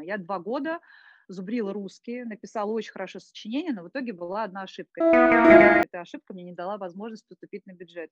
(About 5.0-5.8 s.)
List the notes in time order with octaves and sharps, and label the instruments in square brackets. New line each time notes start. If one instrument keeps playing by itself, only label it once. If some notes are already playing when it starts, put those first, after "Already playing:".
Already playing: [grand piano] E4
[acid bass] B3
A#3
[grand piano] E4
[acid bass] G#3 [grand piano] F4
[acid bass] G#3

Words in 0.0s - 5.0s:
Я два года зубрила русский, написала очень хорошо сочинение, но в итоге была одна ошибка.